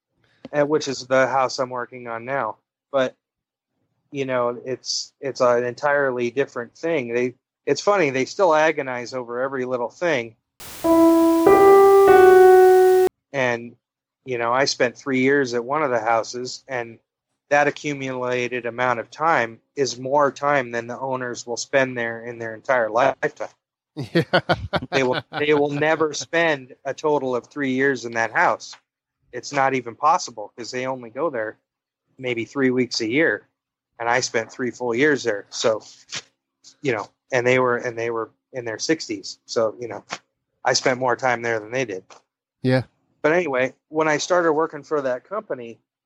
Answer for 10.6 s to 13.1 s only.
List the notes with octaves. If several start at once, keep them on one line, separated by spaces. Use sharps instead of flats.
E4
G4
F#4